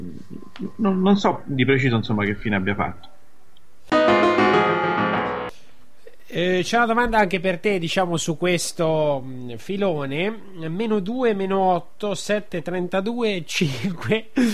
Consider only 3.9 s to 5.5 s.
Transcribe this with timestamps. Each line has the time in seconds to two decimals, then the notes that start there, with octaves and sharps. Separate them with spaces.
3.92 B3 D#4
4.08 G#2 F4
4.22 G#2 F4
4.38 G#2 F#4
4.53 F3 G#4
4.69 F3
4.84 F3
4.98 G#2
5.13 B1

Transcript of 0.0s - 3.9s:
Non, non, so di preciso insomma, che fine abbia fatto.